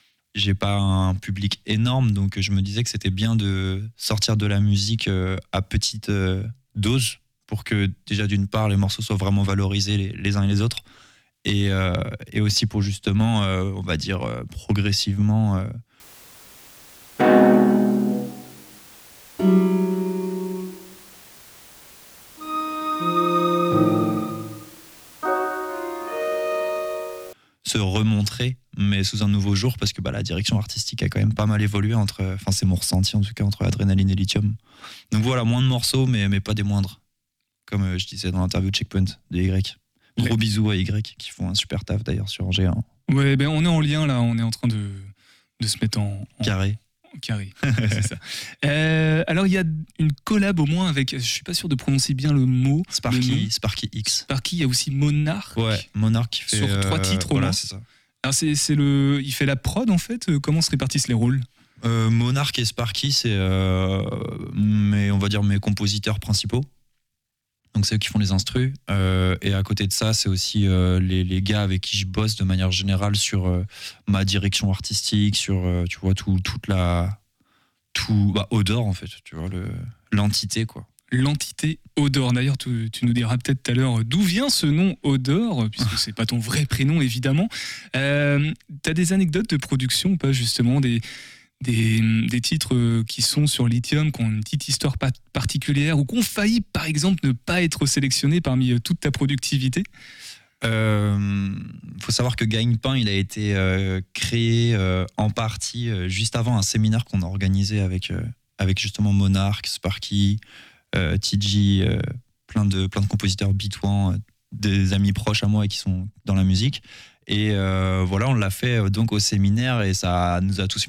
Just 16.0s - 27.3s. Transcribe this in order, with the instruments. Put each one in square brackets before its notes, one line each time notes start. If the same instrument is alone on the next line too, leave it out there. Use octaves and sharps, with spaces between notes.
[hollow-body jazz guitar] C3 G#3 B3 D#4 F#4
[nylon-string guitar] F#3 G3 E4
[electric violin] D#4 D#6
[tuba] F3
[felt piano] A2 D#3
[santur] D#4 F#4 C#5
[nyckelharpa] F4
A#4 D#5